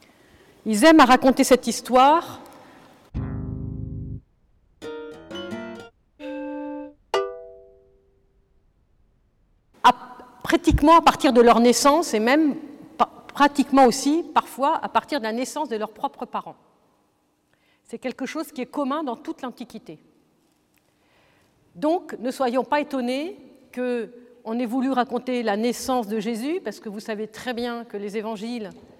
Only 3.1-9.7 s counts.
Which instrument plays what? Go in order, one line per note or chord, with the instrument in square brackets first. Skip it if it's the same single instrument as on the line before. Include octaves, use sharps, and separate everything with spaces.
[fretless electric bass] A1 D#2 G#2 C3
[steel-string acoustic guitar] D4 D#4 A#4
E2 D#5
[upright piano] G1 F4 F#7 [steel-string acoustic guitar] C#5
[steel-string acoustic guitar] A#3 E5 A5
A#4 F5
[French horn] D4 [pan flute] C5
[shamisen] G4 B4 E5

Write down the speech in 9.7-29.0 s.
pratiquement à partir de leur naissance et même pratiquement aussi parfois à partir de la naissance de leurs propres parents. C'est quelque chose qui est commun dans toute l'Antiquité. Donc ne soyons pas étonnés qu'on ait voulu raconter la naissance de Jésus, parce que vous savez très bien que les évangiles